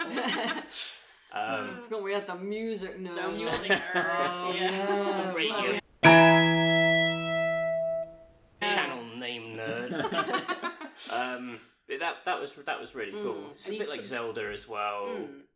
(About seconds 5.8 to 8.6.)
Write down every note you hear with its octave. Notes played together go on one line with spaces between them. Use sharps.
E3 D#5 E5 A#5 G#6 D7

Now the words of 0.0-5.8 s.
I um, forgot we had the music nerd. The music. Oh, yeah. the radio yeah.